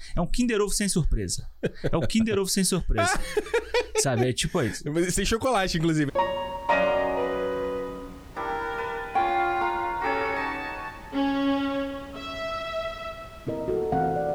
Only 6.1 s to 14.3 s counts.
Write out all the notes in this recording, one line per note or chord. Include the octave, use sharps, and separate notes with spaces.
C#5 A#5
F#2 D5 D#5 F5 A#5 C6
B4
G3 D4 E4 A#4
B4 A5
C#4 F4 F5 G5
F5 A#5
C#4 F#4 G4 A4 C#5
D#4 G#5 A5
C#4
E5
C4 E4 A#4 D#5
F#4 A4
E3 C4 F5 F#5
D5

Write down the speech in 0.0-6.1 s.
É um Kinder Ovo sem surpresa. É o Kinder Ovo sem surpresa. sabe? É tipo isso. Sem chocolate, inclusive.